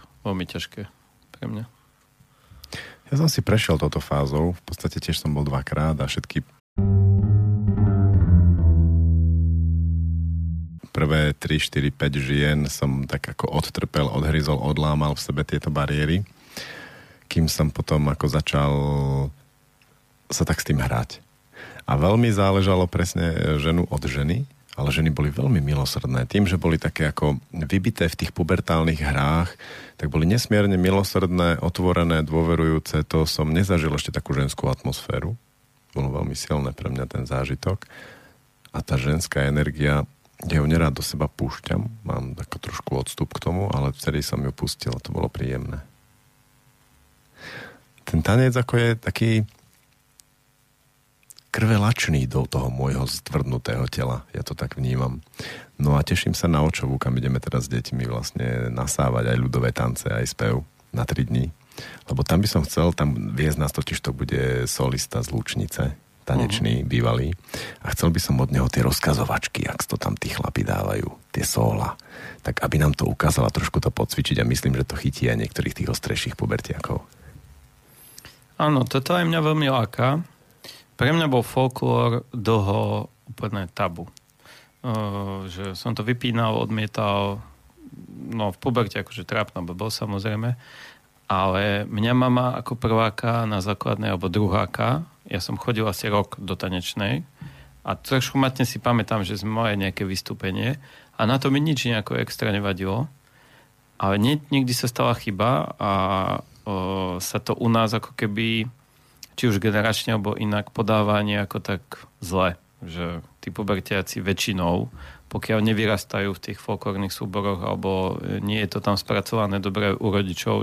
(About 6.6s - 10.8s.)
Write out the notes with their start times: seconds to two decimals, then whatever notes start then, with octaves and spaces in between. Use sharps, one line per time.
6.78 G2
7.18 G2
7.23 G#2
7.68 G2
7.77 G#2
7.87 G2
8.14 F2
8.21 E2
8.28 F2
8.58 E2